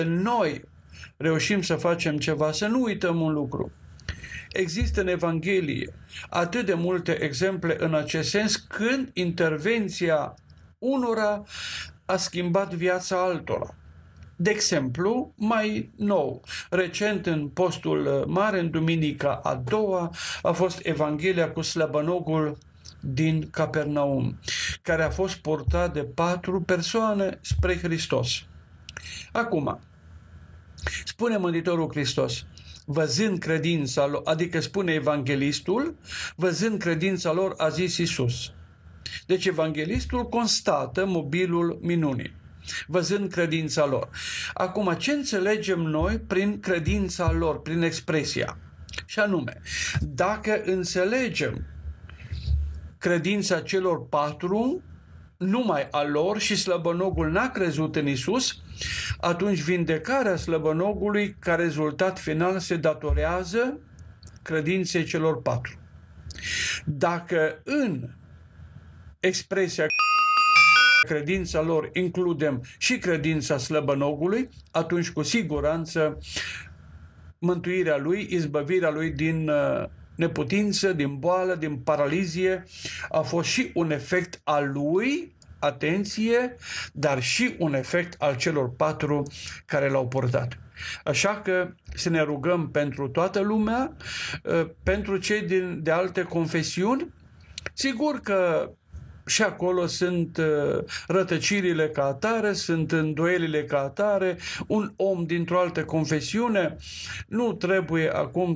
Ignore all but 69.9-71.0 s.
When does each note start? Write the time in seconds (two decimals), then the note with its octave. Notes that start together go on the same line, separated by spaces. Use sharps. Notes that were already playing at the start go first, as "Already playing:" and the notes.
Already playing: D#7
69.99 D#6
70.19 D#6
70.37 D#6
70.56 D#6 D7
70.76 F#6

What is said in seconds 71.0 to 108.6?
credința lor includem și credința slăbănogului, atunci cu siguranță mântuirea lui, izbăvirea lui din uh, neputință, din boală, din paralizie, a fost și un efect al lui atenție, dar și un efect al celor patru care l-au purtat. Așa că să ne rugăm pentru toată lumea, ă, pentru cei din, de alte confesiuni. Sigur că și acolo sunt uh, rătăcirile ca atare, sunt îndoielile ca atare. Un om dintr-o altă confesiune nu trebuie acum